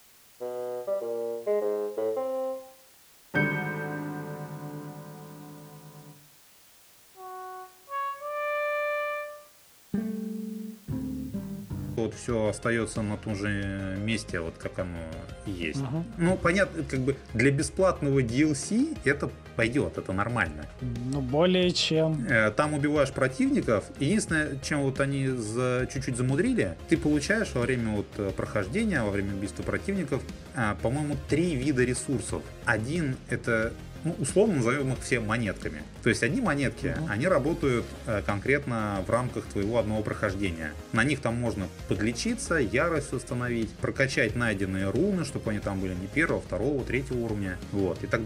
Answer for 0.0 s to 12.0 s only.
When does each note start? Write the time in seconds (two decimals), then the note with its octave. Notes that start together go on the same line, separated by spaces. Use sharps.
0.41 B2
0.87 G3
1.01 A#2
1.46 G#3
1.61 G#2
1.97 A2
2.16 C4
3.34 G#1 D3 G3 G6 C#7
7.17 F#4
7.90 C#5
8.21 D5
9.94 G3 A3
10.88 D2 G#2 C4
11.34 G#1 G3
11.70 F#1 B1 G2